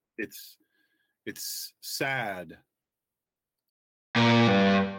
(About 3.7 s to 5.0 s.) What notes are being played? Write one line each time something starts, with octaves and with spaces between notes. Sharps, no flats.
A#2
G2